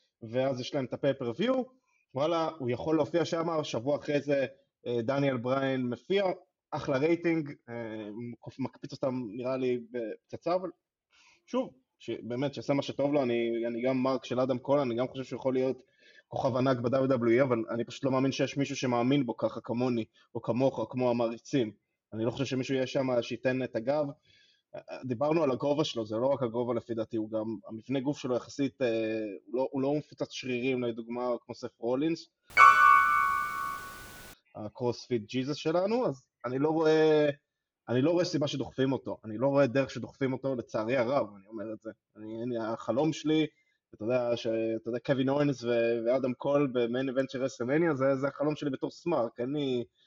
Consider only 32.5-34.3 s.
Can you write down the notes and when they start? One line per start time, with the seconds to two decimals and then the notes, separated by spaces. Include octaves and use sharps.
32.57 C#6 D6 E6 F#6 C#7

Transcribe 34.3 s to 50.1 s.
הקרוספיט ג'יזוס שלנו, אז אני לא רואה, אני לא רואה סיבה שדוחפים אותו, אני לא רואה דרך שדוחפים אותו לצערי הרב, אני אומר את זה. אני, אני, החלום שלי אתה יודע, שאתה יודע, קווין אוונס ואדם קול ב main event של WrestleMania, זה, זה החלום שלי בתור smark, אני,